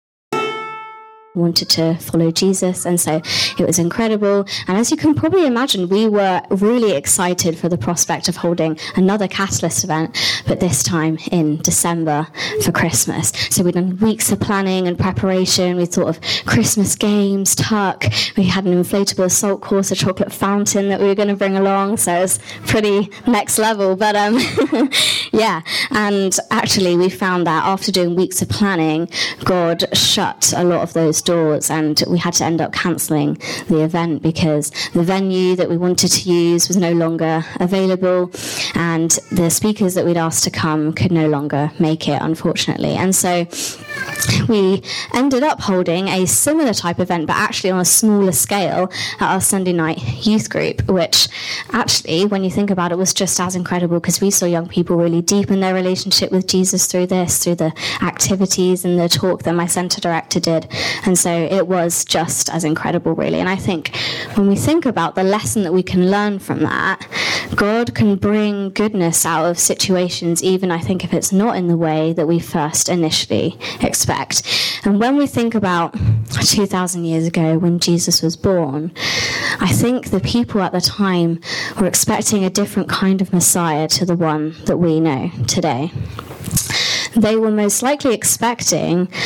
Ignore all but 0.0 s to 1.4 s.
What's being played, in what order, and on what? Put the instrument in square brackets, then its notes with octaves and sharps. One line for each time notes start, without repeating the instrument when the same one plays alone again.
[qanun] A4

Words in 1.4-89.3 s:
wanted to follow Jesus. And so it was incredible. And as you can probably imagine, we were really excited for the prospect of holding another Catalyst event, but this time in December for Christmas. So we'd done weeks of planning and preparation. We thought of Christmas games, tuck. We had an inflatable assault course, a chocolate fountain that we were going to bring along. So it was pretty next level. But um, yeah. And actually, we found that after doing weeks of planning, God shut a lot of those doors, and we had to end up cancelling the event because the venue that we wanted to use was no longer available, and the speakers that we'd asked to come could no longer make it, unfortunately. And so we ended up holding a similar type event, but actually on a smaller scale at our Sunday night youth group, which actually, when you think about it, was just as incredible because we saw young people really deepen their relationship with Jesus through this, through the activities and the talk that my centre director did. And so it was just as incredible, really. And I think when we think about the lesson that we can learn from that, God can bring goodness out of situations, even I think if it's not in the way that we first initially expect. And when we think about 2,000 years ago when Jesus was born, I think the people at the time were expecting a different kind of Messiah to the one that we know today they were most likely expecting